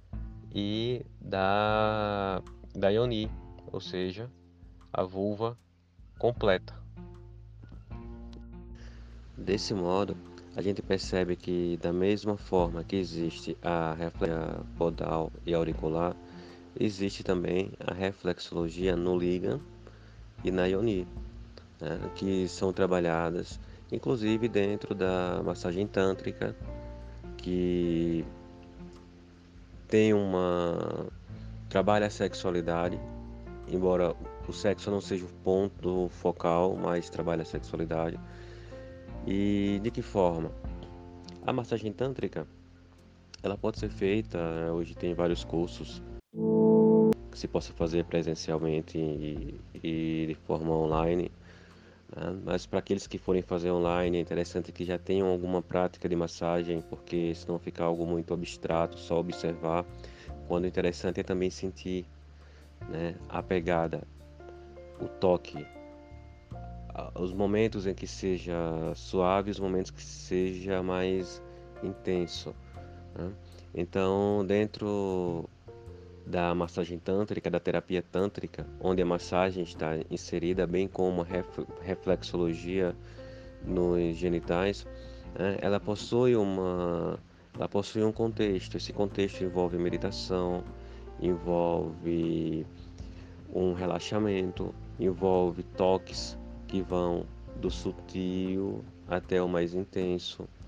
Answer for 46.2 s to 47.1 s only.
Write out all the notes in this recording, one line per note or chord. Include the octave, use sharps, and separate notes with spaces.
G2 E3 A3